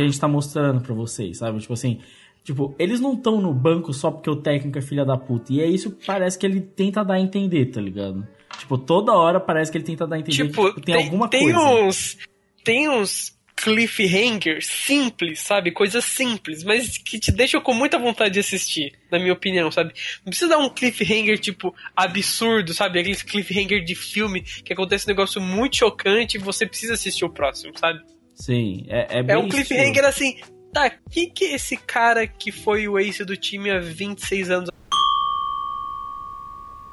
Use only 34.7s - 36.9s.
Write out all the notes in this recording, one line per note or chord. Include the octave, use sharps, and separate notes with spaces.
C#6 D6 G7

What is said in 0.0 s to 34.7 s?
gente tá mostrando pra vocês, sabe? Tipo assim, tipo, eles não estão no banco só porque o técnico é filha da puta. E é isso que parece que ele tenta dar a entender, tá ligado? Tipo, toda hora parece que ele tenta dar a entender Tipo, que tem, alguma tem coisa. uns. Tem uns cliffhangers simples, sabe? Coisas simples, mas que te deixam com muita vontade de assistir, na minha opinião, sabe? Não precisa dar um cliffhanger, tipo, absurdo, sabe? Aqueles cliffhanger de filme que acontece um negócio muito chocante e você precisa assistir o próximo, sabe? Sim, é, é É bem um cliffhanger assim. Tá, o que, que esse cara que foi o ace do time há 26 anos